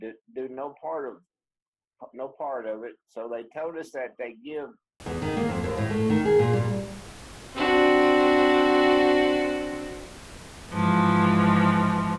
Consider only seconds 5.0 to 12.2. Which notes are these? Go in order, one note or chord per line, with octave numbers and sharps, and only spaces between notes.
E2
D#3
A#3
F2
D#2
A2
A3
D#3
G#4
A#2
G3
C4 D4 F#4
G#2 E3 F3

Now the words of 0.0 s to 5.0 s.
do, do no part of no part of it. So they told us that they give